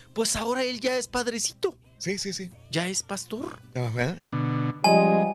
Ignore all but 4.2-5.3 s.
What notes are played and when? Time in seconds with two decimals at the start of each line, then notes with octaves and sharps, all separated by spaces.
4.32 B2 D3
4.84 F3 G3 G#3 C#4 C5 D#5 G#5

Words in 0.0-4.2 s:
Pues ahora él ya es padrecito. Sí, sí, sí. Ya es pastor. Ajá.